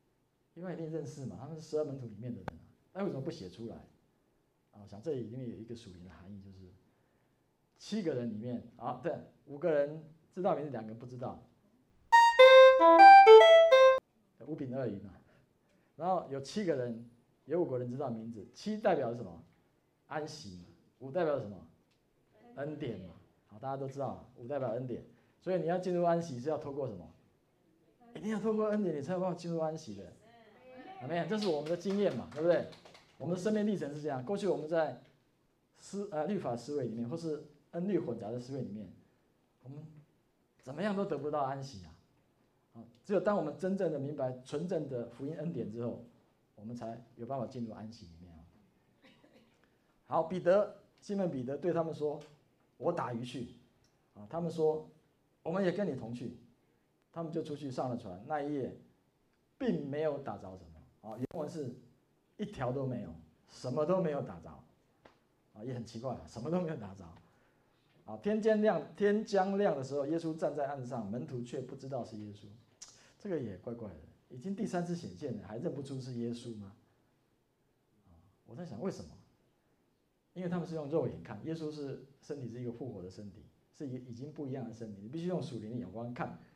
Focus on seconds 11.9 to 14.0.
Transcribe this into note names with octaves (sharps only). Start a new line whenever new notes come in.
A#5
C5
E4
G5
A4
E5
C5